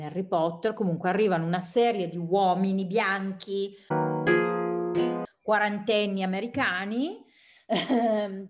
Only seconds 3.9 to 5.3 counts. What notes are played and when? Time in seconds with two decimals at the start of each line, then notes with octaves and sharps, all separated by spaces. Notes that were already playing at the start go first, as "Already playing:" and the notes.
Already playing: D#3 F#3 A#3 B4
4.27 F3 A#3 G#4
4.95 F3 G#3 B3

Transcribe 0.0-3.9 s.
Harry Potter. Comunque arrivano una serie di uomini bianchi,